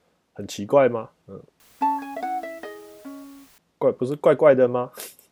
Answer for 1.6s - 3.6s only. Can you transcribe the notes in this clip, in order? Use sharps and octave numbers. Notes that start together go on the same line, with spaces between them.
C#4 A5
G#5
E5
E4 F#5
E5
G#4 D#5
C#4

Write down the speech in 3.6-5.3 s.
怪不是怪怪的吗？